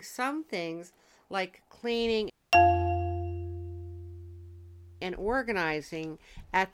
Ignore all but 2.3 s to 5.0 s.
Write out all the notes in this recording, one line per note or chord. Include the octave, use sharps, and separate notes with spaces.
F2 F5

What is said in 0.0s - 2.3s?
some things like cleaning